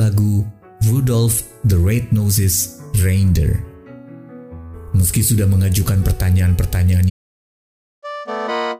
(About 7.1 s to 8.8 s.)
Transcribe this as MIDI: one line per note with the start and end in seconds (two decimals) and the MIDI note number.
8.04 8.23 74
8.27 8.46 57
8.27 8.46 59
8.27 8.46 74
8.48 8.71 58
8.48 8.71 65
8.48 8.71 75
8.48 8.71 78
8.48 8.71 83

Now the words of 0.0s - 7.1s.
lagu Rudolph the Red Noses Reindeer. Meski sudah mengajukan pertanyaan-pertanyaan